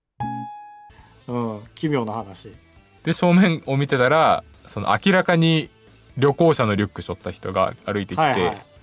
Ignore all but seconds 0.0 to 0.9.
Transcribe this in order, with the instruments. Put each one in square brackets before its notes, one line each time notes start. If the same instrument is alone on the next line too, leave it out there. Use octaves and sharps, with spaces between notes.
[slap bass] B2 A3 C#4 [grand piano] G#5